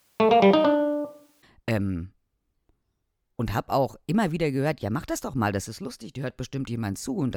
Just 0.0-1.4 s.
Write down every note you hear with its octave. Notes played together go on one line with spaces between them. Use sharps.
A3
A#3
G3
D#4
D4